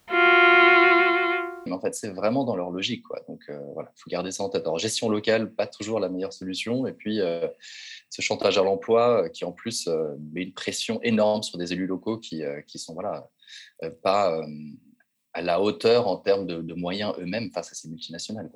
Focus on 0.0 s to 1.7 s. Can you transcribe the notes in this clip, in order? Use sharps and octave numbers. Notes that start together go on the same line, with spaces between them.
F4 F#4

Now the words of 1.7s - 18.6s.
Mais en fait, c'est vraiment dans leur logique. Quoi. Donc euh, voilà, il faut garder ça en tête. Alors, gestion locale, pas toujours la meilleure solution. Et puis, euh, ce chantage à l'emploi qui, en plus, met une pression énorme sur des élus locaux qui, qui sont voilà, pas à la hauteur en termes de, moyens eux-mêmes face à ces multinationales.